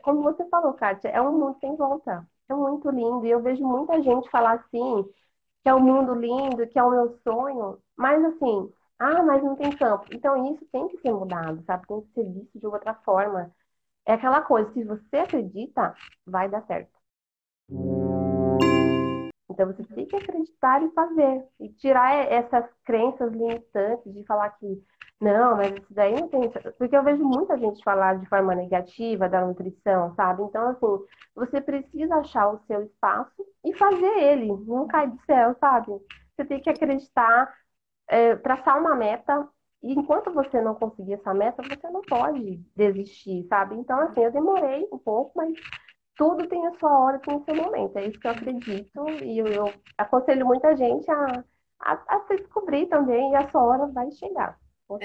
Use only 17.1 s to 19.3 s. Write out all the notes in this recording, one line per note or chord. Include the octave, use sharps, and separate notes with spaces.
F#2 C3
E4 C6 F7